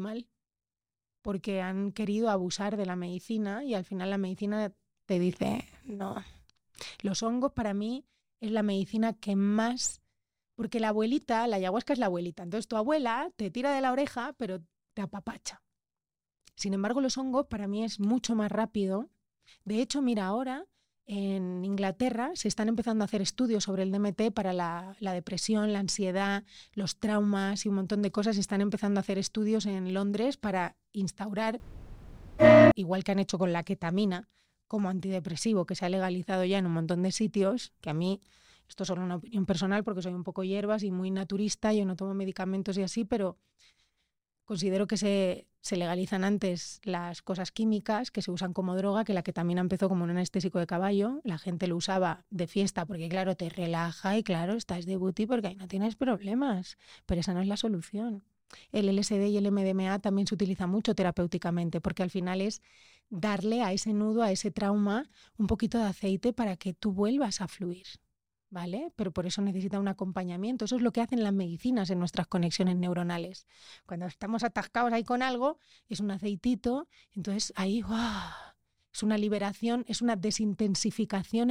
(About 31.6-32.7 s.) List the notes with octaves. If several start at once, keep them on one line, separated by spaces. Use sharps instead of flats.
A#2 D4 E4 D#5